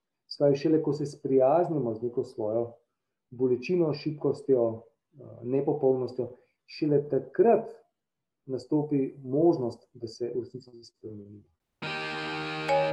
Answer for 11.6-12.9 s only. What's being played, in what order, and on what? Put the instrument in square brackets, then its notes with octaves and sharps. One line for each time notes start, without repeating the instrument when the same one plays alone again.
[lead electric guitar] D#3 G4
[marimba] C#5 G#5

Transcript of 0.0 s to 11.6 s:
Svaj šele, ko se sprijaznimo z neko svojo bolečino, šibkostjo, nepopolnostjo, šele takrat nastopi možnost, da se v resnici spremenimo.